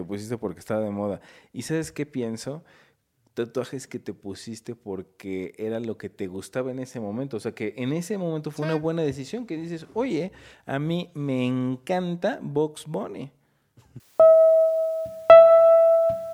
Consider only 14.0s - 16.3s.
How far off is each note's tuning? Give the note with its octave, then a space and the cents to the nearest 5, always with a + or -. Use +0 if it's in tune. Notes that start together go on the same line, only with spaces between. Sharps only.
E5 -35
E5 +5